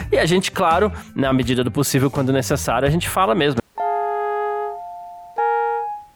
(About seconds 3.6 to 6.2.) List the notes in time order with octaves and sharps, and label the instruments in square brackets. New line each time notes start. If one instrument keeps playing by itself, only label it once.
[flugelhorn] G#4 [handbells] F5 A5
[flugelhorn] A#4 [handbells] G#5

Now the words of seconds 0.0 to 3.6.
e a gente, claro, na medida do possível, quando necessário, a gente fala mesmo.